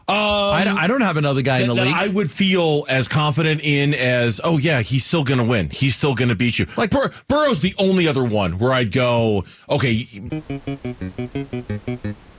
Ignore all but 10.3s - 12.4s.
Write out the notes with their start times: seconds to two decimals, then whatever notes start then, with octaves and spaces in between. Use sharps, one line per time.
10.32 D#3
10.50 C#3
10.67 C#3
10.85 B2
11.01 F#2
11.18 B2
11.35 C#3
11.53 B2
11.70 G#2
11.88 B2
12.04 G#2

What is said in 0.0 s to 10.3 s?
Um, I, don't, I don't have another guy in the league. I would feel as confident in as, oh yeah, he's still going to win. He's still going to beat you. Like Bur- Burrow's the only other one where I'd go, okay,